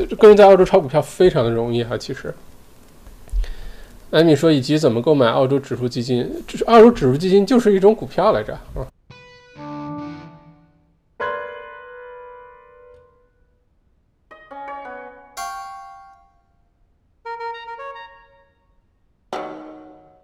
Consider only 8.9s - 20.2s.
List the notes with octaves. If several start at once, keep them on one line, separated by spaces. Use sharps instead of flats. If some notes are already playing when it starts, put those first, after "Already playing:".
B4
D2 D4
E3 F#5
A#4 B4 D5 C6 F#6 G#6
D#5
C#4
C#5
B3
F5 G5 C#6
A#4
A#4
A#5
A#4
C#5
A#5
D#3 E3 F#3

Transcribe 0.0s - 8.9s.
个人在澳洲炒股票非常的容易哈，其实。艾米说：“以及怎么购买澳洲指数基金？就是澳洲指数基金就是一种股票来着啊！